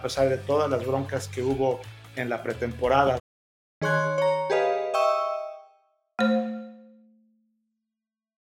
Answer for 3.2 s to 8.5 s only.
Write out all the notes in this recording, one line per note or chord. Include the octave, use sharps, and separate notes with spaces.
D#3 G#4 C#5 C6 F#6 G#6
C#5 A#5
G4 G#4 B4 D#5 F5
D#5 E5 G5 C#6 E6
A3 C5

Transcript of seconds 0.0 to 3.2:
pesar de todas las broncas que hubo en la pretemporada